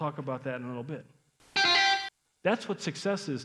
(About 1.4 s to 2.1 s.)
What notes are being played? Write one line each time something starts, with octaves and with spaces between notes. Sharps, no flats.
G4
F4
G4